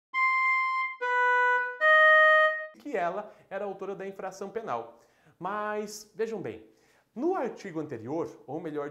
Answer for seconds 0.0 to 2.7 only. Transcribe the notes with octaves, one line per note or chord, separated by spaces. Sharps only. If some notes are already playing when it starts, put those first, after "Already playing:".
C6
B4
D#5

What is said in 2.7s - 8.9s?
que ela era autora da infração penal. Mas vejam bem, no artigo anterior, ou melhor